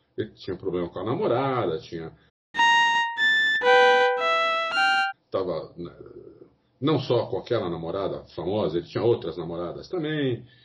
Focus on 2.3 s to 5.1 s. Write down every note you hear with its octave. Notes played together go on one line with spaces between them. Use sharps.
A#5
A6
B4 G5
E5
G5 F6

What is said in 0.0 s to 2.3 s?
ele tinha problema com a namorada, tinha,